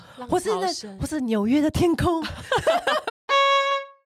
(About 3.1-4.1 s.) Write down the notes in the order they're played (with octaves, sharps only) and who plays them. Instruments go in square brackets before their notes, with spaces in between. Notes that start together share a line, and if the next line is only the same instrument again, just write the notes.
[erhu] C#5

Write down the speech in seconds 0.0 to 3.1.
哦、或是那或是纽约的天空。